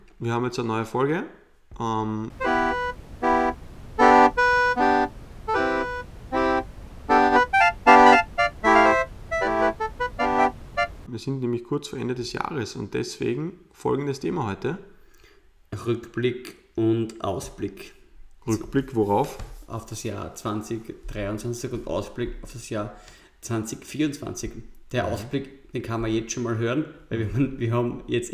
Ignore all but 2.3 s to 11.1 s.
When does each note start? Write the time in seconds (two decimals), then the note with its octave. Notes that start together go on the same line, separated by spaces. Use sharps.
2.40 C5
2.44 B3 E4 G4 B4
3.22 B3 E4 G4
3.98 B3 D4 G4 A4
4.37 B4
4.77 B3 D4 G4
5.48 A4
5.54 C4 E4 G4 B4
6.32 C4 E4 G4
7.09 B3 D4 G4 A4
7.35 B4
7.53 G5
7.60 F5 A5
7.87 B3 D4 G4 F5 A5
8.06 B5
8.12 F5 A5
8.38 D5 F5
8.64 A3 E4 G4 E5
8.75 F5
8.85 C5 E5
9.32 E5
9.41 A3 E4 G4 B4 D5
9.61 B4
9.80 A4
10.00 B4
10.19 B3 D4 G4 D5 F5
10.38 E5 G5
10.77 D5 F5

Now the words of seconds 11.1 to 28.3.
wir sind nämlich kurz vor Ende des Jahres und deswegen folgendes Thema heute. Rückblick und Ausblick Rückblick worauf? Auf das Jahr 2023 und Ausblick auf das Jahr 2024. Der Ausblick, den kann man jetzt schon mal hören, weil wir, haben- wir haben jetzt